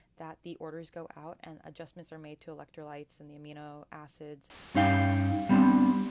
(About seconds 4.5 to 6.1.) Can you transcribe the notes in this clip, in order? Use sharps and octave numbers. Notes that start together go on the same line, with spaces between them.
G2 C#4 D#4 F5 G5
G3 B3 C4 D4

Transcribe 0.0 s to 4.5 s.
that the orders go out and adjustments are made to electrolytes and the amino acids